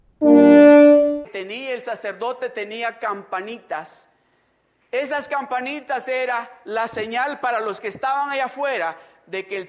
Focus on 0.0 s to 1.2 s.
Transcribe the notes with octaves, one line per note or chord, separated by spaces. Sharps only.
A#2 G3 A#3 D4